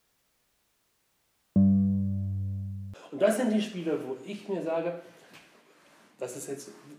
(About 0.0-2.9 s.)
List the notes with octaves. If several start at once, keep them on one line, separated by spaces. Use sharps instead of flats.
G2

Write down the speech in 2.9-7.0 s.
Und das sind die Spiele, wo ich mir sage, das ist jetzt,